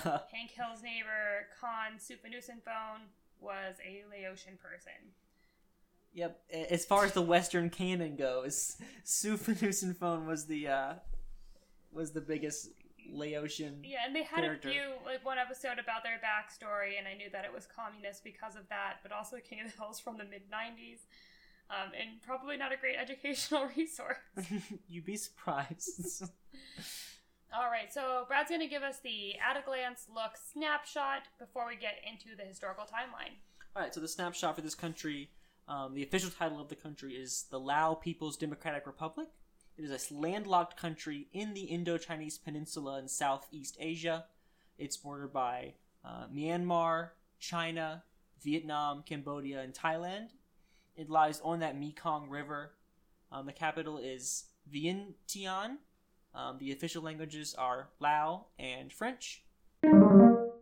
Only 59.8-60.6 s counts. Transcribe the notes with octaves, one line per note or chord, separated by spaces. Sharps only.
D#4
G3
G#3
G3
A#3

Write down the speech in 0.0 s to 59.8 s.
Hank Hill's neighbor, Khan Souphanousinphone, was a Laotian person. Yep. As far as the Western canon goes, Souphanousinphone was the uh, was the biggest Laotian. Yeah, and they had character. a few, like one episode about their backstory, and I knew that it was communist because of that, but also King of the Hills from the mid 90s. Um, and probably not a great educational resource. You'd be surprised. All right, so Brad's going to give us the at a glance look snapshot before we get into the historical timeline. All right. So the snapshot for this country, um, the official title of the country is the Lao People's Democratic Republic. It is a landlocked country in the Indo-Chinese Peninsula in Southeast Asia. It's bordered by uh, Myanmar, China, Vietnam, Cambodia, and Thailand. It lies on that Mekong River. Um, the capital is Vientiane. Um, the official languages are Lao and French.